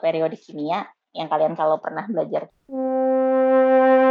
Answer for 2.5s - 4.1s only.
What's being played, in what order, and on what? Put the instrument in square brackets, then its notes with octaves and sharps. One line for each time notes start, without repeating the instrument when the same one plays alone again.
[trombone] C4